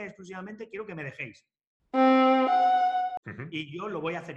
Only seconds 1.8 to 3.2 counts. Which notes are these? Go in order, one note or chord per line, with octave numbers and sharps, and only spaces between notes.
C4
F#5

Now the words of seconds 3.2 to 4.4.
Y yo lo voy a hacer